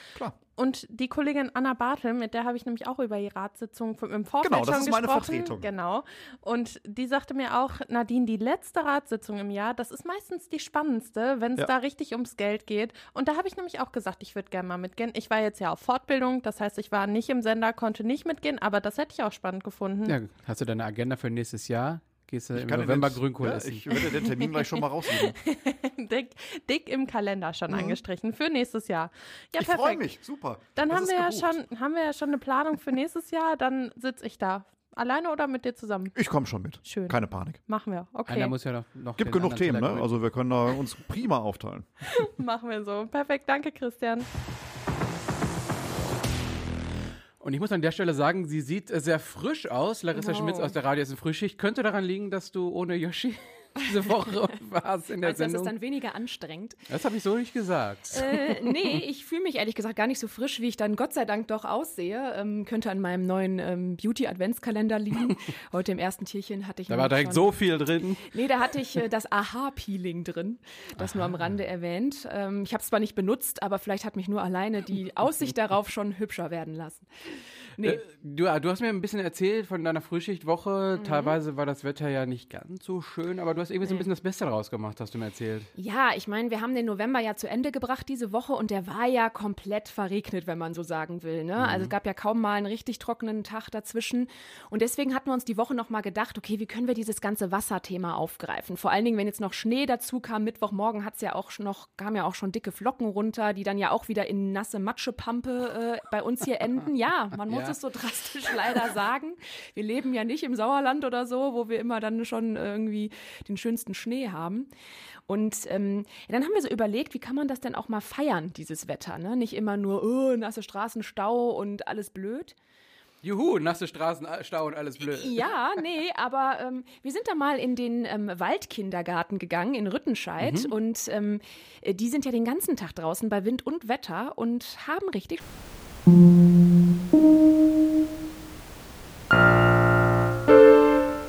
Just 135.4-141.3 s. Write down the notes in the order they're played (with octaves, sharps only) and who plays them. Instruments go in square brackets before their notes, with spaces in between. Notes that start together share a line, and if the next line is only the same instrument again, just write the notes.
[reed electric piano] F3
D#4
[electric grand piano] A#1 F6
D4 A4 C5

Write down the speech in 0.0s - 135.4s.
Klar. Und die Kollegin Anna Bartel, mit der habe ich nämlich auch über die Ratssitzung vom- im Vorfeld Genau, das schon ist meine gesprochen. Vertretung. Genau. Und die sagte mir auch, Nadine, die letzte Ratssitzung im Jahr, das ist meistens die spannendste, wenn es Ja. da richtig ums Geld geht. Und da habe ich nämlich auch gesagt, ich würde gerne mal mitgehen. Ich war jetzt ja auf Fortbildung, das heißt, ich war nicht im Sender, konnte nicht mitgehen, aber das hätte ich auch spannend gefunden. Ja, hast du deine Agenda für nächstes Jahr? Gehst du im kann November jetzt- Grünkohl ja, essen? Ich würde den Termin gleich schon mal raussuchen. dick, dick im Kalender schon angestrichen für nächstes Jahr. Ja, Mhm. ich perfekt. freue mich, super. Dann Das haben wir, ja schon, haben wir ja schon eine Planung für nächstes Jahr. Dann sitze ich da. Alleine oder mit dir zusammen? Ich komme schon mit. Schön. Keine Panik. Machen wir. Okay. Einer muss ja noch, noch Gibt den genug Themen, ne? Also wir können da uns prima aufteilen. Machen wir so. Perfekt. Danke, Christian. Und ich muss an der Stelle sagen, sie sieht äh, sehr frisch aus. Larissa Wow. Schmitz aus der Radio ist in Frühschicht. Könnte daran liegen, dass du ohne Yoshi diese Woche war es in der Meinst du, das ist Sendung. dann weniger anstrengend? Das habe ich so nicht gesagt. Äh, nee, ich fühle mich ehrlich gesagt gar nicht so frisch, wie ich dann Gott sei Dank doch aussehe. Ähm, könnte an meinem neuen ähm, Beauty-Adventskalender liegen. Heute im ersten Tierchen hatte ich Da war direkt schon so viel drin. Nee, da hatte ich äh, das Aha-Peeling drin. Das nur am Rande erwähnt. Ähm, ich habe es zwar nicht benutzt, aber vielleicht hat mich nur alleine die Aussicht darauf schon hübscher werden lassen. Nee. Äh, Du, du hast mir ein bisschen erzählt von deiner Frühschichtwoche. Mhm. Teilweise war das Wetter ja nicht ganz so schön, aber du hast irgendwie so ein bisschen das Beste draus gemacht, hast du mir erzählt. Ja, ich meine, wir haben den November ja zu Ende gebracht diese Woche und der war ja komplett verregnet, wenn man so sagen will. Ne? Also es gab ja kaum mal einen richtig trockenen Tag dazwischen. Und deswegen hatten wir uns die Woche noch mal gedacht, okay, wie können wir dieses ganze Wasserthema aufgreifen? Vor allen Dingen, wenn jetzt noch Schnee dazu kam, Mittwochmorgen hat's ja auch noch, kamen ja auch schon dicke Flocken runter, die dann ja auch wieder in nasse Matschepampe äh, bei uns hier enden. Ja, man muss Ja. es so drastisch leider sagen. Wir leben ja nicht im Sauerland oder so, wo wir immer dann schon irgendwie den schönsten Schnee haben. Und ähm, dann haben wir so überlegt, wie kann man das denn auch mal feiern, dieses Wetter? Ne? Nicht immer nur, oh, nasse Straßen, Stau und alles blöd. Juhu, nasse Straßen, Stau und alles blöd. Ja, nee, aber ähm, wir sind da mal in den ähm, Waldkindergarten gegangen in Rüttenscheid und ähm, äh, die sind ja den ganzen Tag draußen bei Wind und Wetter und haben richtig